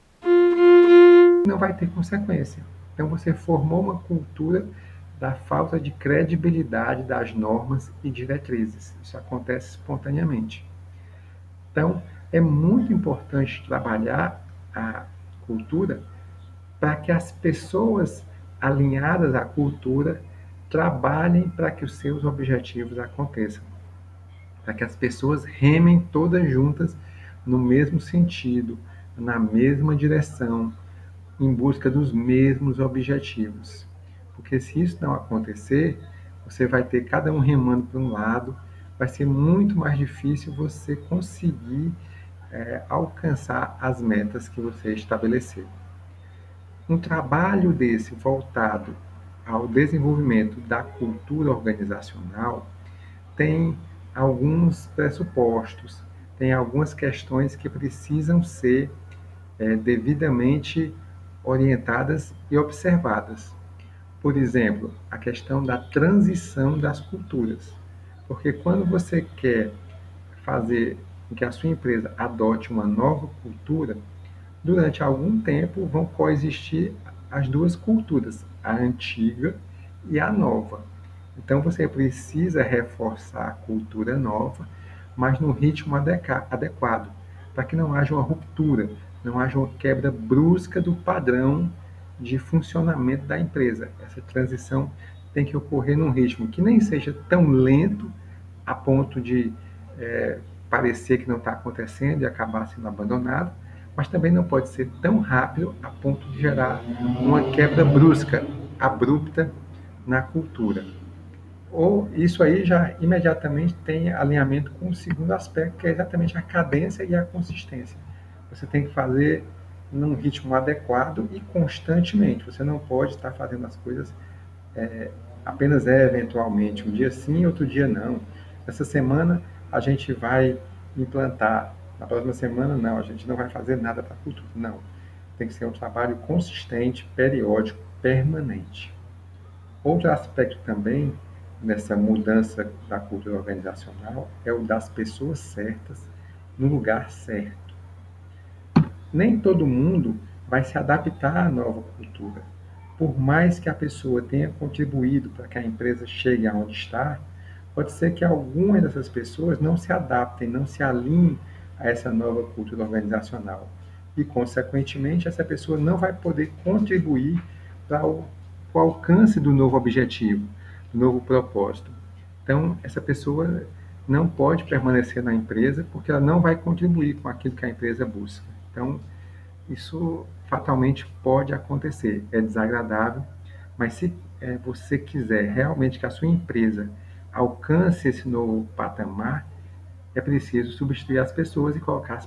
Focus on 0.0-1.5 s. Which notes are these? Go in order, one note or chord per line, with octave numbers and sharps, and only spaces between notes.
F4
F4
F4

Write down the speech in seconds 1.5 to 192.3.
não vai ter consequência. Então você formou uma cultura da falta de credibilidade das normas e diretrizes. Isso acontece espontaneamente. Então é muito importante trabalhar a cultura para que as pessoas alinhadas à cultura trabalhem para que os seus objetivos aconteçam para que as pessoas remem todas juntas no mesmo sentido, na mesma direção, em busca dos mesmos objetivos. Porque se isso não acontecer, você vai ter cada um remando para um lado, vai ser muito mais difícil você conseguir é, alcançar as metas que você estabeleceu. Um trabalho desse voltado ao desenvolvimento da cultura organizacional tem alguns pressupostos, tem algumas questões que precisam ser é, devidamente orientadas e observadas. Por exemplo, a questão da transição das culturas. Porque quando você quer fazer que a sua empresa adote uma nova cultura, durante algum tempo vão coexistir as duas culturas, a antiga e a nova. Então você precisa reforçar a cultura nova, mas no ritmo adequado, para que não haja uma ruptura, não haja uma quebra brusca do padrão de funcionamento da empresa. Essa transição tem que ocorrer num ritmo que nem seja tão lento a ponto de é, parecer que não está acontecendo e acabar sendo abandonado, mas também não pode ser tão rápido a ponto de gerar uma quebra brusca abrupta na cultura. Ou isso aí já imediatamente tem alinhamento com o segundo aspecto, que é exatamente a cadência e a consistência. Você tem que fazer num ritmo adequado e constantemente. Você não pode estar fazendo as coisas é, apenas é, eventualmente, um dia sim, outro dia não. Essa semana a gente vai implantar, na próxima semana não, a gente não vai fazer nada para cultura. Não. Tem que ser um trabalho consistente, periódico, permanente. Outro aspecto também nessa mudança da cultura organizacional é o das pessoas certas no lugar certo. Nem todo mundo vai se adaptar à nova cultura. Por mais que a pessoa tenha contribuído para que a empresa chegue aonde está, pode ser que algumas dessas pessoas não se adaptem, não se alinhem a essa nova cultura organizacional. E, consequentemente, essa pessoa não vai poder contribuir para o, para o alcance do novo objetivo, novo propósito. Então, essa pessoa não pode permanecer na empresa porque ela não vai contribuir com aquilo que a empresa busca. Então, isso fatalmente pode acontecer. É desagradável, mas se é, você quiser realmente que a sua empresa alcance esse novo patamar, é preciso substituir as pessoas e colocar as